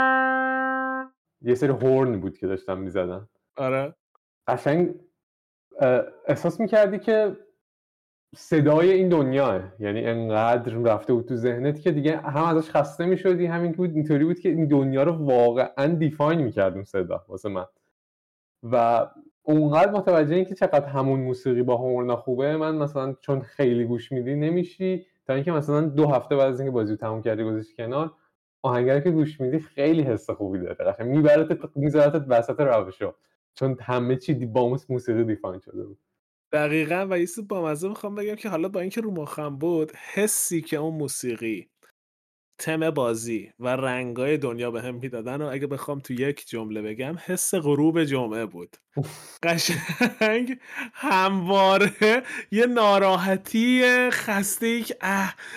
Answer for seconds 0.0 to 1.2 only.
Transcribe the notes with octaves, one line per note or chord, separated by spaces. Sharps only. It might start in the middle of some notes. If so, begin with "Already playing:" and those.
Already playing: C4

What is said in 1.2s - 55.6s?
یه سری هورن بود که داشتم می‌زدن آره. قشنگ احساس می‌کردی که صدای این دنیاه یعنی انقدر رفته بود تو ذهنت که دیگه هم ازش خسته می‌شدی همین بود اینطوری بود که این دنیا رو واقعا دیفاین می‌کرد اون صدا واسه من. و اونقدر متوجه این که چقدر همون موسیقی با هورنا خوبه من مثلا چون خیلی گوش میدی نمیشی. تا اینکه مثلا دو هفته بعد از اینکه بازی رو تموم کردی گذاشتی کنار آهنگر که گوش میدی خیلی حس خوبی داره. قشنگ میبرتت میذارتت وسط روشا چون همه چی با موسیقی دیفاین شده بود. دقیقا و یه چیز بامزه می‌خوام بگم که حالا با اینکه رو مخم بود حسی که اون موسیقی تم بازی و رنگای دنیا به هم می‌دادن و اگه بخوام تو یک جمله بگم حس غروب جمعه بود. قشنگ همواره یه ناراحتی خسته ای که اه